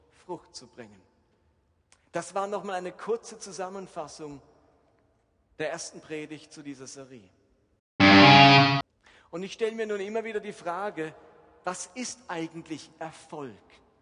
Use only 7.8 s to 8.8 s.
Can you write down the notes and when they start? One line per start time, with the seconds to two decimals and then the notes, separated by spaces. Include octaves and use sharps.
8.00 G2
8.11 G2
8.22 C#3